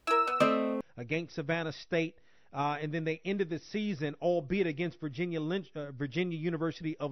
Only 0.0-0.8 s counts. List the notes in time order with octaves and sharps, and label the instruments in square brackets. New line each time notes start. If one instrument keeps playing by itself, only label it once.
[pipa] E4 A#4 [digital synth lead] E6
[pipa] B3
[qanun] A3 C4 [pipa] C5 D5 D#5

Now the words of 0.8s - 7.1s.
against Savannah State, uh, and then they ended the season, albeit against Virginia Lynch, uh, Virginia University of